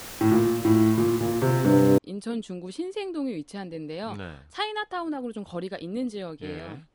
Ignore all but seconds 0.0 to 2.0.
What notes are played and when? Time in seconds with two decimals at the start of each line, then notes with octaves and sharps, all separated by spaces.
0.21 A2
0.31 A#2
0.65 A2
0.97 A#2
1.20 A#2
1.42 C3
1.65 G2 C3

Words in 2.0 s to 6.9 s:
인천 중구 신생동에 위치한 데인데요. 네. 차이나타운하고 좀 거리가 있는 지역이에요.